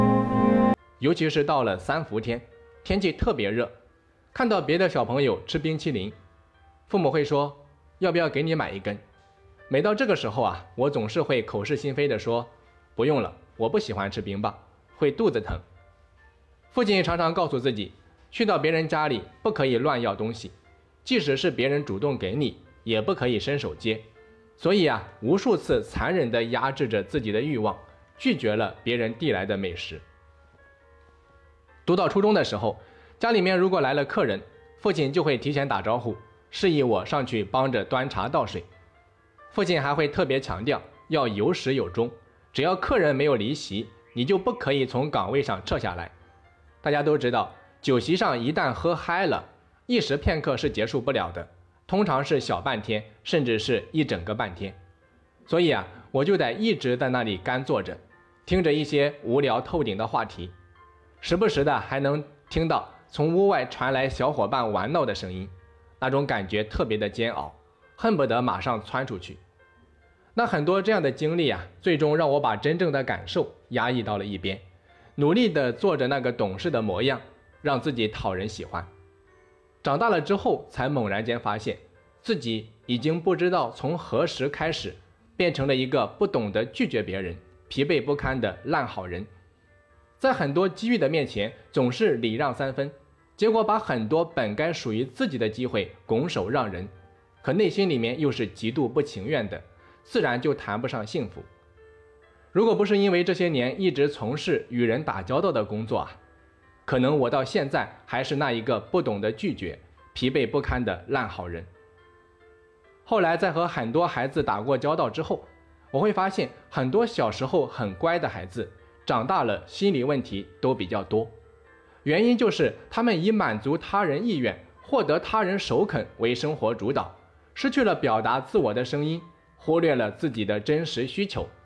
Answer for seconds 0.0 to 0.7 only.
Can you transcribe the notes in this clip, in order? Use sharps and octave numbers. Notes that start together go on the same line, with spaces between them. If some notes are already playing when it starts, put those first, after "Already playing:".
Already playing: A#2 G#3 C4
A#2 G#3 C4